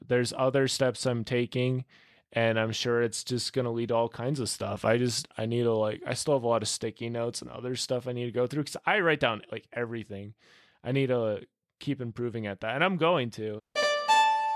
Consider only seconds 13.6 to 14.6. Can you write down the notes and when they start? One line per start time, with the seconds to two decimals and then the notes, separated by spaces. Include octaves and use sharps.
13.76 D5
14.09 A5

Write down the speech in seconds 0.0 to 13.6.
There's other steps I'm taking, and I'm sure it's just going to lead to all kinds of stuff. I just, I need to, like, I still have a lot of sticky notes and other stuff I need to go through because I write down, like, everything. I need to keep improving at that. And I'm going to.